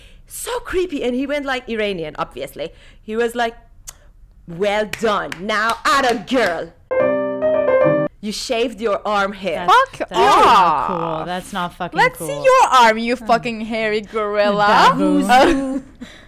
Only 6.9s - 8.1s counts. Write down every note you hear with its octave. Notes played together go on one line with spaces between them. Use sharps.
C5
C3 G3 D5
D#5
D5
C5
C3 D#3 G3 D5